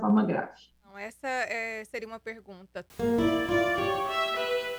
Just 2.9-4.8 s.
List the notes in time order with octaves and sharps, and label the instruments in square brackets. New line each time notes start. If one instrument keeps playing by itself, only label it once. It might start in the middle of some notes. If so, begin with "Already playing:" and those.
[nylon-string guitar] A#3
[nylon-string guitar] E4 [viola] D5
[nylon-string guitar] F4 [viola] D5
[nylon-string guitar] G4 [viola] C#5
[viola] E5
B4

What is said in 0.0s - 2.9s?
forma grave. Então, essa é, seria uma pergunta.